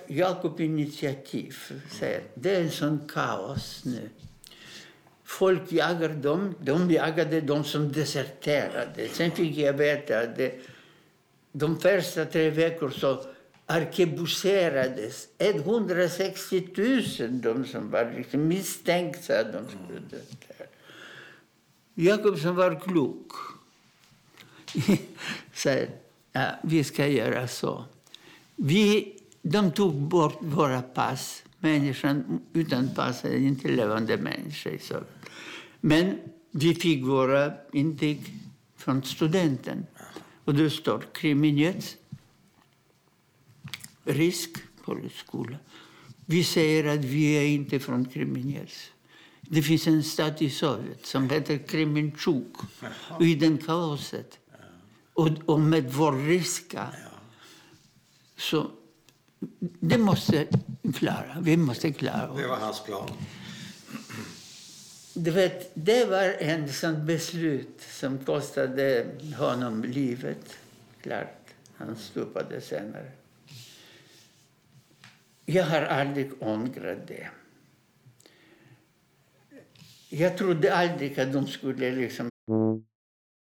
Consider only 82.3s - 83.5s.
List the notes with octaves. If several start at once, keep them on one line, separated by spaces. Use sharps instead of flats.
A2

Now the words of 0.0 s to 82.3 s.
Jakob initiativ. Säger, det är en sån kaos nu. Folk jagar dem. De jagade de som deserterade. Sen fick jag veta att de första tre veckorna så arkebuserades 160 000 de som var liksom misstänkta de skulle dö där. Jakob som var klok säger ja, vi ska göra så. Vi, de tog bort våra pass. Människan utan pass är inte levande människa Sovjet. Men vi fick våra intyg från studenten. Och det står kriminellt, risk på skola. Vi säger att vi är inte från Kremenets. Det finns en stad i Sovjet som heter Kremenchuk. Och i den kaoset, och, och med vår ryska, så det måste klara. Vi måste klara Det var hans plan. Du vet, det var en sån beslut som kostade honom livet. Klart, han stupade senare. Jag har aldrig ångrat det. Jag trodde aldrig att de skulle liksom